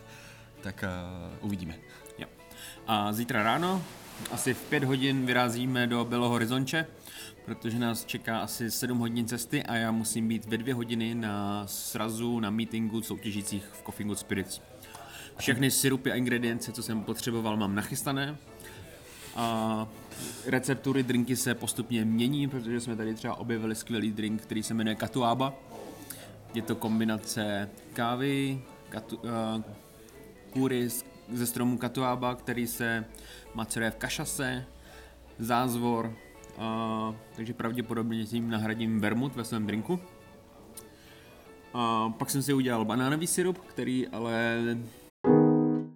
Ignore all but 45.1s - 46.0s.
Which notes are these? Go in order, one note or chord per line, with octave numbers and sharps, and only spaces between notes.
D#3 B3 G#4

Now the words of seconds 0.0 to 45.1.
tak uh, uvidíme. Jo. A zítra ráno asi v pět hodin vyrazíme do Belo Horizonče, protože nás čeká asi 7 hodin cesty a já musím být ve dvě hodiny na srazu, na meetingu soutěžících v Coffee Good Spirits. Všechny syrupy a ingredience, co jsem potřeboval, mám nachystané. A receptury, drinky se postupně mění, protože jsme tady třeba objevili skvělý drink, který se jmenuje Katuaba. Je to kombinace kávy, katu, uh, kůry ze stromu Katuaba, který se maceruje v kašase, zázvor, a, takže pravděpodobně tím nahradím vermut ve svém drinku. A pak jsem si udělal banánový syrup, který ale